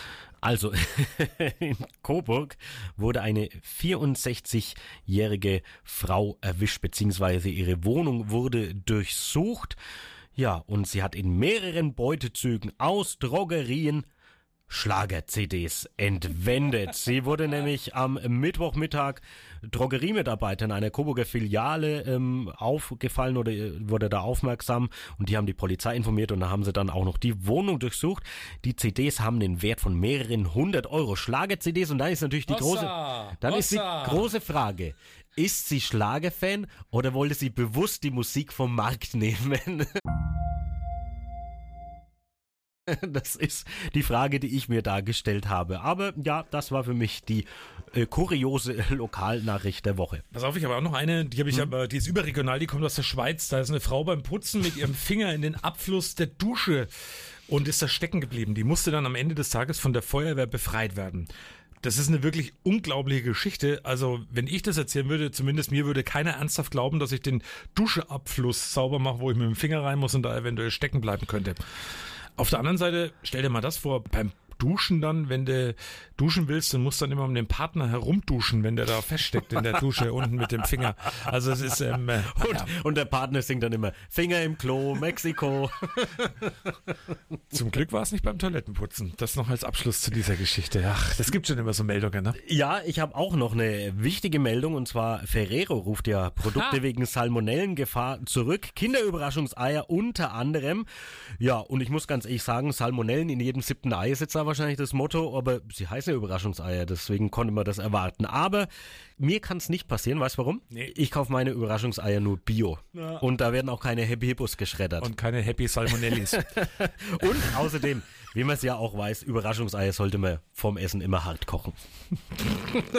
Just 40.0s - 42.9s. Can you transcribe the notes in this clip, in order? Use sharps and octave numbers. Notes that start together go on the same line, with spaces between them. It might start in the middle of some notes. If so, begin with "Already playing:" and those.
A#1 D#2 F5